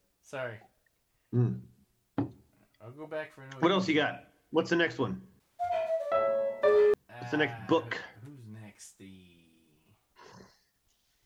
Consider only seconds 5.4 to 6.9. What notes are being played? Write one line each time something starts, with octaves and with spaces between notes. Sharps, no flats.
F5
E5
E5
D5
C#5 E5
G#4 D5